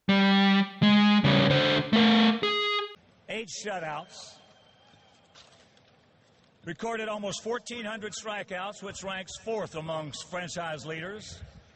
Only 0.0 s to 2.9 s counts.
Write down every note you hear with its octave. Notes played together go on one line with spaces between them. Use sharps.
G3
G#3
C#3 G3
D3 C5
A3 A#4
G#4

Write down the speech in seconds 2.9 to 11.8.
eight shutouts, recorded almost 1,400 strikeouts, which ranks fourth amongst franchise leaders.